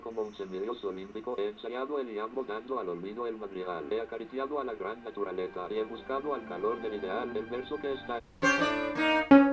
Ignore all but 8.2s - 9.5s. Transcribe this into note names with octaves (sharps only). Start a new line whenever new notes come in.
C#4 G4 C5
A2 D4 D5
A#3 D#4
G2 C#4